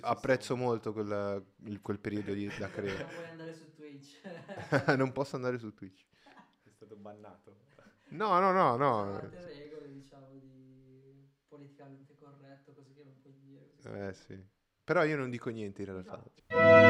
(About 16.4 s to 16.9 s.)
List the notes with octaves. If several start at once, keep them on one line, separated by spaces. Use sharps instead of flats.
G#2 E3 B3 E4 B4 E5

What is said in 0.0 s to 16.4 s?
apprezzo sono. molto quel, il, quel periodo di, da creare. Non puoi andare su Twitch. non posso andare su Twitch. È stato bannato. No, no, no, no. Tante regole, diciamo, di politicamente corretto, così che non puoi dire. Eh sì. Però io non dico niente in realtà. Infatti,